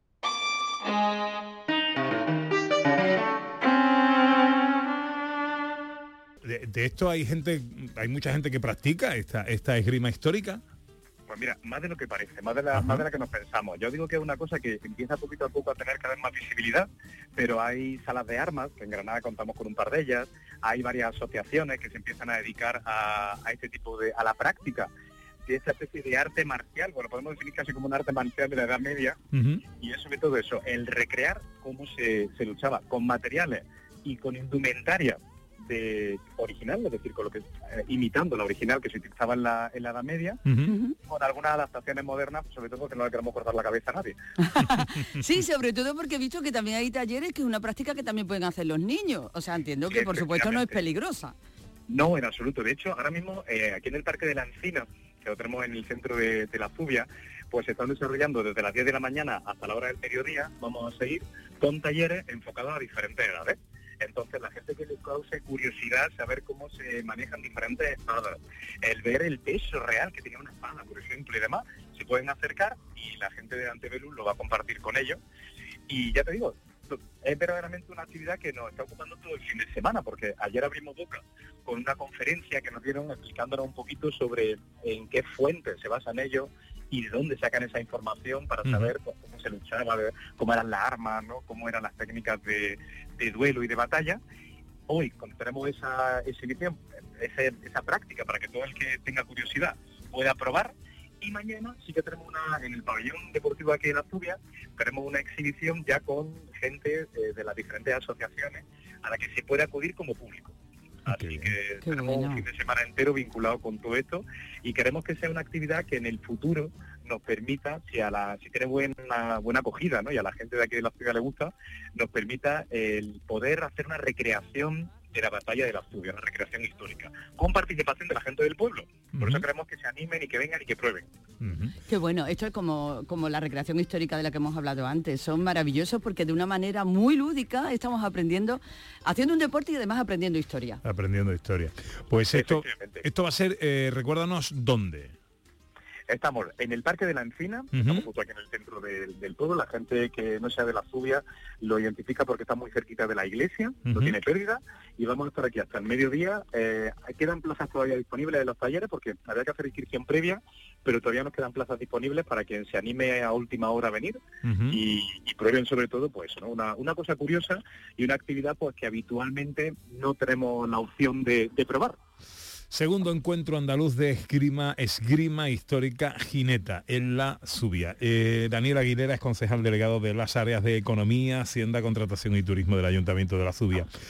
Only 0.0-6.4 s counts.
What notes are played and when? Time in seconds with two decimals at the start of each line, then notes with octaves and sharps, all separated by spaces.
0.23 D6
0.83 G#3
1.68 D#4
1.96 C3
2.11 A2
2.27 D#3
2.51 G4
2.71 D5
2.85 C#3
2.98 F#3
3.17 A3
3.62 C4 C#4
4.87 D4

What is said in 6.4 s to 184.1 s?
de, de esto hay gente, hay mucha gente que practica esta, esta esgrima histórica. Pues mira, más de lo que parece, más de, la, más de la que nos pensamos. Yo digo que es una cosa que empieza poquito a poco a tener cada vez más visibilidad, pero hay salas de armas, que en Granada contamos con un par de ellas, hay varias asociaciones que se empiezan a dedicar a, a este tipo de, a la práctica de esta especie de arte marcial, bueno, podemos definir casi como un arte marcial de la Edad Media, y es sobre todo eso, el recrear cómo se, se luchaba con materiales y con indumentaria de original, es decir, con lo que eh, imitando la original que se utilizaba en la, en la Edad Media, con algunas adaptaciones modernas, sobre todo porque no le queremos cortar la cabeza a nadie. Sí, sobre todo porque he visto que también hay talleres que es una práctica que también pueden hacer los niños. O sea, entiendo que por supuesto no es peligrosa. No, en absoluto. De hecho, ahora mismo eh, aquí en el Parque de la Encina, que lo tenemos en el centro de, la Zubia, pues se están desarrollando desde las 10 de la mañana hasta la hora del mediodía, vamos a seguir con talleres enfocados a diferentes edades. Entonces, la gente que le cause curiosidad, saber cómo se manejan diferentes espadas, el ver el peso real que tiene una espada, por ejemplo, y demás, se pueden acercar y la gente de Antebellum lo va a compartir con ellos. Y ya te digo, es verdaderamente una actividad que nos está ocupando todo el fin de semana, porque ayer abrimos boca con una conferencia que nos dieron explicándonos un poquito sobre en qué fuentes se basan ellos y de dónde sacan esa información para saber pues, cómo se luchaba, cómo eran las armas, ¿no? cómo eran las técnicas de, de duelo y de batalla. Hoy, cuando tenemos esa exhibición, ese- esa práctica para que todo el que tenga curiosidad pueda probar, y mañana sí que tenemos una, en el pabellón deportivo aquí en la Zubia, tenemos una exhibición ya con gente eh, de las diferentes asociaciones a la que se puede acudir como público. Así que tenemos un fin de semana entero vinculado con todo esto y queremos que sea una actividad que en el futuro nos permita, si a la, si tiene buena, buena acogida, ¿no? y a la gente de aquí de la ciudad le gusta, nos permita el poder hacer una recreación de la batalla de la Zubia, una recreación histórica, con participación de la gente del pueblo. Por eso queremos que se animen y que vengan y que prueben. Qué bueno, esto es como, como la recreación histórica de la que hemos hablado antes. Son maravillosos porque de una manera muy lúdica estamos aprendiendo, haciendo un deporte y además aprendiendo historia. Aprendiendo historia. Pues esto, esto va a ser, eh, recuérdanos dónde. Estamos en el Parque de la Encina, estamos justo aquí en el centro del, del pueblo. La gente que no sea de la Zubia lo identifica porque está muy cerquita de la iglesia, no tiene pérdida, y vamos a estar aquí hasta el mediodía. Eh, quedan plazas todavía disponibles de los talleres porque había que hacer inscripción previa, pero todavía nos quedan plazas disponibles para quien se anime a última hora a venir y, y prueben sobre todo pues ¿no? una, una cosa curiosa y una actividad pues que habitualmente no tenemos la opción de, de probar. Segundo encuentro andaluz de esgrima, esgrima histórica jineta en la Subia. Eh, Daniel Aguilera es concejal delegado de las áreas de Economía, Hacienda, Contratación y Turismo del Ayuntamiento de la Subia.